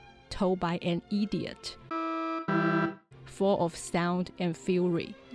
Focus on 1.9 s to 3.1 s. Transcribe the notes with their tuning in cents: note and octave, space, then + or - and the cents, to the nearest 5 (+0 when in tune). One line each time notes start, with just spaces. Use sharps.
E4 -20 D6 +20
E3 -20 G3 +0 E4 +35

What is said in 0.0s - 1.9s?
told by an idiot,